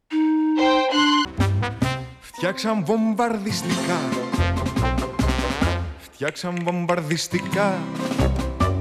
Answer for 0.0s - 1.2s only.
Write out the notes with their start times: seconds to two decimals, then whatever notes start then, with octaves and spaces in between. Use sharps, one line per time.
0.11 D#4
0.58 C5 G5
0.92 D4 C6 F#6